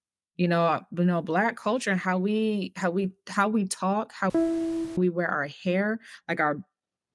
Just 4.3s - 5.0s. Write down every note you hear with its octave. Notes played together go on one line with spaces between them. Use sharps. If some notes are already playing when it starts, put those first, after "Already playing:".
E4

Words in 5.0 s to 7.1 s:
we wear our hair, like our